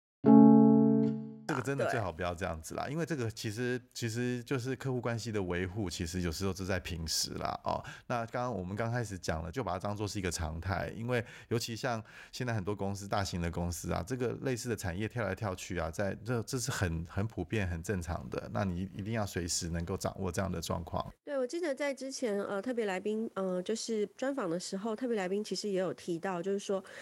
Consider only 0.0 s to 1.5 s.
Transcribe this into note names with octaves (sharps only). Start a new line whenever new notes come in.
C#3 A3 C#4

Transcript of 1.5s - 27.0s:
这个真的最好不要这样子啦，因为这个其实其实就是客户关系的维护，其实有时候是在平时啦哦。那刚刚我们刚开始讲了，就把它当做是一个常态，因为尤其像现在很多公司，大型的公司啊，这个类似的产业跳来跳去啊，在这这是很很普遍、很正常的。那你一定要随时能够掌握这样的状况。对，我记得在之前呃特别来宾呃就是专访的时候，特别来宾其实也有提到，就是说